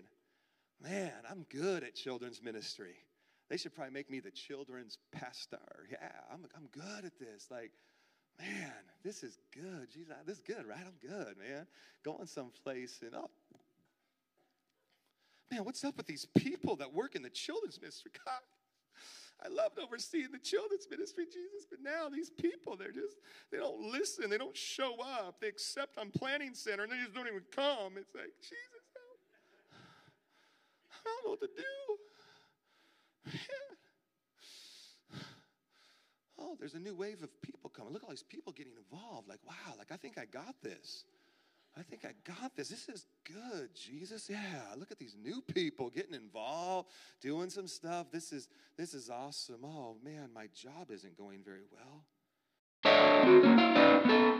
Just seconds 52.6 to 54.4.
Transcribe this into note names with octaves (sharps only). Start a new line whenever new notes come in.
D4 A4 C#5 D#5 E5
C4 F#4
A#3 C#4
E4 F5
C#4 D#4 B4 D5
B3 A4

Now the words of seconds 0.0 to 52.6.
And man, I'm good at children's ministry. They should probably make me the children's pastor. Yeah, I'm, I'm good at this. Like, man, this is good. Jesus, this is good, right? I'm good, man. Going someplace and oh, man, what's up with these people that work in the children's ministry? God, I loved overseeing the children's ministry, Jesus, but now these people, they're just, they don't listen, they don't show up, they accept I'm Planning Center, and they just don't even come. It's like, Jesus, I don't know what to do. Oh, there's a new wave of people coming. Look at all these people getting involved. Like, wow, like I think I got this. I think I got this. This is good, Jesus. Yeah, look at these new people getting involved, doing some stuff. This is this is awesome. Oh man, my job isn't going very well.